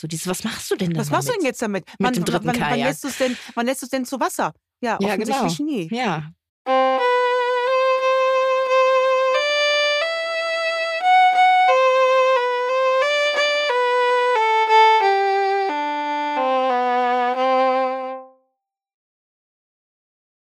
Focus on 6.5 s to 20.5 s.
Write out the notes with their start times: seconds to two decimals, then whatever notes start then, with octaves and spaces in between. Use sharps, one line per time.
6.67 C4
7.01 B4
7.67 C5
8.01 C5
8.68 C5
9.35 D5
10.02 E5
11.02 F#5
11.35 F#5
11.68 C5
12.36 B4
12.69 C5
13.02 D5
13.36 D5
13.69 B4
14.36 A4
14.69 A4
15.02 G4
15.69 D4
16.37 C4
16.70 B3
17.36 C4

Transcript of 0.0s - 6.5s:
So dieses, was machst du denn damit? Was machst du denn jetzt damit? Mit dem dritten wann, Kajak. Wann lässt du es denn, wann lässt denn zu Wasser? Ja, ja genau. nie. Ja,